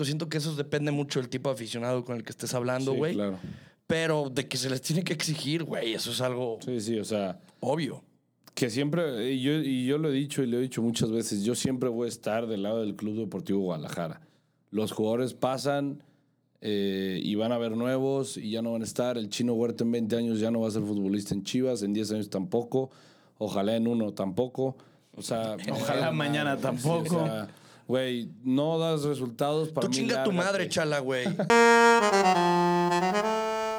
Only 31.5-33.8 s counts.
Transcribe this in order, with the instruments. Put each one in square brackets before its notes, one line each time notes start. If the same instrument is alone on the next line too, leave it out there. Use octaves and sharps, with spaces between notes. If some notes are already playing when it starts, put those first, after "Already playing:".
Already playing: [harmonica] A#3
G#3
G3
F#3
F3
F3
F#3
G#3
A3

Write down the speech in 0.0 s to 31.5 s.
Siento que eso depende mucho del tipo de aficionado con el que estés hablando, Sí, güey. claro. Pero de que se les tiene que exigir, güey, eso es algo Sí, sí, o sea, obvio. que siempre, y yo, y yo lo he dicho y lo he dicho muchas veces, yo siempre voy a estar del lado del Club Deportivo Guadalajara. Los jugadores pasan eh, y van a ver nuevos y ya no van a estar. El chino Huerta en 20 años ya no va a ser futbolista en Chivas, en 10 años tampoco, ojalá en uno tampoco. O sea, Ojalá mañana sí, tampoco. o sea, Güey, no das resultados para Tú mí, chinga tu madre, chala, güey.